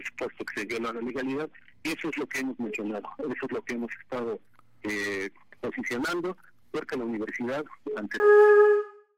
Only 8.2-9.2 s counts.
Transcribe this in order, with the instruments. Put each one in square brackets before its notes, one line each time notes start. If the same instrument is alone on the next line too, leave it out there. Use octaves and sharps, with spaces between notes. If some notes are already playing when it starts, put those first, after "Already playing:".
Already playing: [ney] G#4